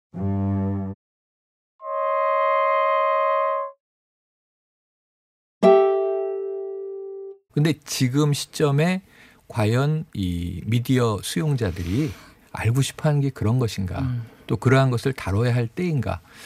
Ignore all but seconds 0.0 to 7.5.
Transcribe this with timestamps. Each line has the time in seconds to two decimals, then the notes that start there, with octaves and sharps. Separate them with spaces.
0.12 G2
1.82 C#5 D#5 C6
5.63 G4 A4 E5 G5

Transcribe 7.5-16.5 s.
근데 지금 시점에 과연 이 미디어 수용자들이 알고 싶어 하는 게 그런 것인가 음. 또 그러한 것을 다뤄야 할 때인가